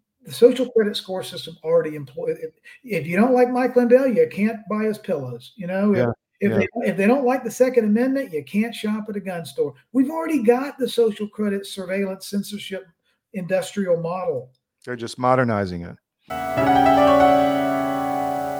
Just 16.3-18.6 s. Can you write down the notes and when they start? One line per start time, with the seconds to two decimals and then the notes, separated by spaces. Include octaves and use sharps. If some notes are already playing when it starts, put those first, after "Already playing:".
Already playing: E2 C#3 A#3 E5 F#5
16.57 C#3 G3 C#4 E5
16.66 F#5
16.75 G5
16.86 E5
16.97 D5
17.07 C#5
17.20 F#5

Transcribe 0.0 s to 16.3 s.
the social credit score system already employed. If, if you don't like Mike Lindell, you can't buy his pillows. You know, Yeah, if, yeah. if, they, if they don't like the Second Amendment, you can't shop at a gun store. We've already got the social credit surveillance censorship industrial model, They're just modernizing it.